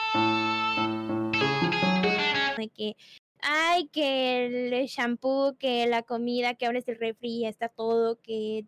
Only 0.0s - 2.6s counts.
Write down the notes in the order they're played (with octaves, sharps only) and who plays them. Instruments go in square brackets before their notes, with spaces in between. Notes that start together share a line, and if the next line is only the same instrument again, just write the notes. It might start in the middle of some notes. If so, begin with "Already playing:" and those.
Already playing: [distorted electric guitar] A4
[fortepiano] A2
A2
A2
[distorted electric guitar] A4
[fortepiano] C#3 [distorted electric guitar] G#4
[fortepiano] F3
[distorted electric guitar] G#4
[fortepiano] F#3
[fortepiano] G#3 [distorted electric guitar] F#4
[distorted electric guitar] D4
C#4